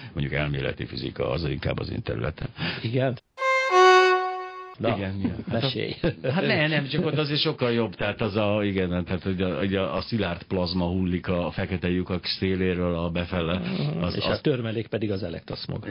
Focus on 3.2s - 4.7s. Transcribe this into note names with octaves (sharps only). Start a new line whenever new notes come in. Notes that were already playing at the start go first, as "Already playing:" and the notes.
C5
F#4